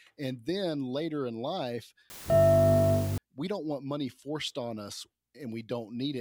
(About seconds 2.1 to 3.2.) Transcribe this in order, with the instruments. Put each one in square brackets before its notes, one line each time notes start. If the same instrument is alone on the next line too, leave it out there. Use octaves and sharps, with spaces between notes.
[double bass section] G1 [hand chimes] E5